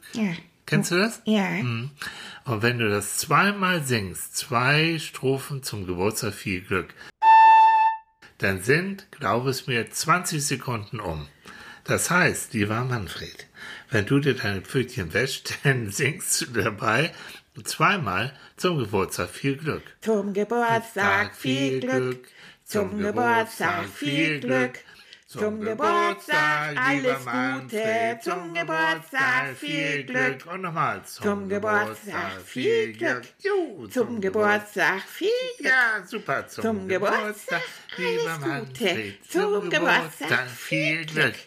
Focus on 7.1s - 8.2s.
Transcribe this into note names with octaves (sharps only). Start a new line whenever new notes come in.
A5